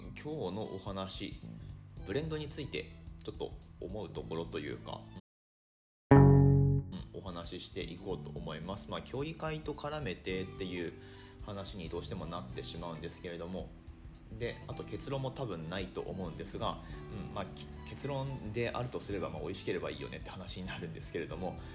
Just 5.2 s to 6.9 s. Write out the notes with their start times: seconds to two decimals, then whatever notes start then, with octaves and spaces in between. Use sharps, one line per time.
6.11 F#1 C#3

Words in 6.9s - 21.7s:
うん、お話ししていこうと思います。まあ協議会と絡めてっていう話にどうしてもなってしまうんですけれどもであと結論も多分ないと思うんですが、うんまあ、結論であるとすれば、まあ、美味しければいいよねって話になるんですけれども、